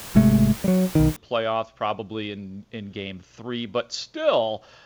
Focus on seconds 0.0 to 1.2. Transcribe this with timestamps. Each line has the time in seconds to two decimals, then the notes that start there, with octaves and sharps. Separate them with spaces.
0.15 G#1 C3 G#3 A3
0.64 F#3 G3
0.95 B1 D#3